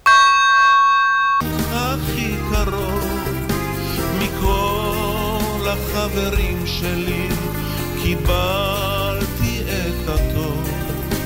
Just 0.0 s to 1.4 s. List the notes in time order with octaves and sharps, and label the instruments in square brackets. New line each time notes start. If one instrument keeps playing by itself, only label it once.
[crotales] C#6 G6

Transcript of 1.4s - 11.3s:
הכי קרוב. מכל החברים שלי קיבלתי את הטוב,